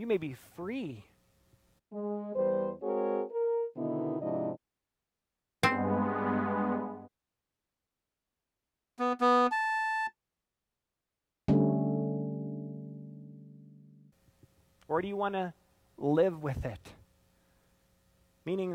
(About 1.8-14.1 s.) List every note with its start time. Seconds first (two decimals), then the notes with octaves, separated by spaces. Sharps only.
1.93 G#3
2.35 E2 G3 B4 C5
2.82 G#3 C4 F#4 G#4 A#4 C#5
3.31 A#4
3.77 B2 D3 D#3 B3 D#4 E4
4.21 G#2 C3 F3 D4 E4 D#5
5.63 G2 G#3 B3 C4
8.99 B3
9.21 B3
9.52 A5
11.48 D3 G3 A3 C#4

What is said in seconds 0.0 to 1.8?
you may be free.